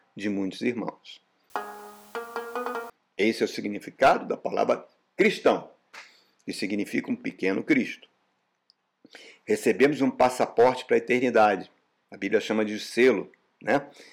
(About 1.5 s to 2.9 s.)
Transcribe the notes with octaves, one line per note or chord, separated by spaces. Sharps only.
G#3
A#3
A#3
B3
B3
A#3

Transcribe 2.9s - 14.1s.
Esse é o significado da palavra cristão, que significa um pequeno Cristo. Recebemos um passaporte para a eternidade. A Bíblia chama de selo, né?